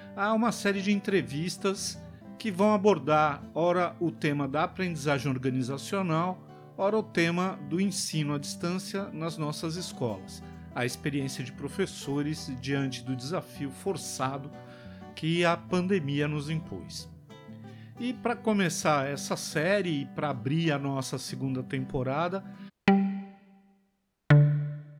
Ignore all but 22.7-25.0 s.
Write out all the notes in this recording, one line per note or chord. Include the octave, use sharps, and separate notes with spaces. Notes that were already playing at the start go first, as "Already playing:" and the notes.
G3
D3